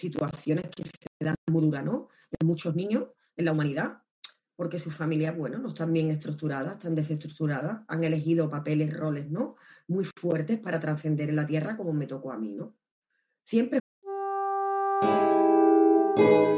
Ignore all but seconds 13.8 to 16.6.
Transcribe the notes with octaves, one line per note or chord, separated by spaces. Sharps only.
G4
G#3 E4
E3 D#4 G#4 B4